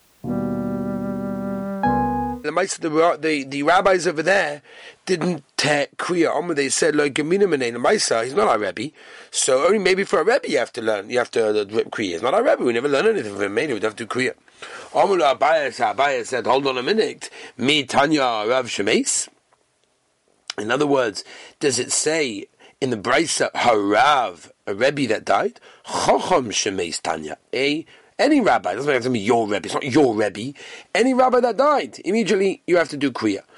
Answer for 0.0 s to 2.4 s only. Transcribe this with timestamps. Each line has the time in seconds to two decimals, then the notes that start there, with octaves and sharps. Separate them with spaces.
0.24 D#2 B2 G3
1.83 C#2 B3 A#4 G#5 C6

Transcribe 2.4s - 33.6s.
The, the, the the rabbis over there didn't take Kriya Omer. They said Loikamina Menei Maisa. He's not our Rebbe. So only maybe for a Rebbe you have to learn. You have to uh, Kriya. He's not our Rebbe. We never learn anything from him. Maybe we'd have to Kriya. Amul Abaye said, hold on a minute. Me Tanya Rav Shemes. In other words, does it say in the Brisa Harav, a Rebbe that died? Chochom Shemeis Tanya, a any rabbi, doesn't have to be your Rebbe, it's not your Rebbe, any rabbi that died, immediately you have to do Kriya.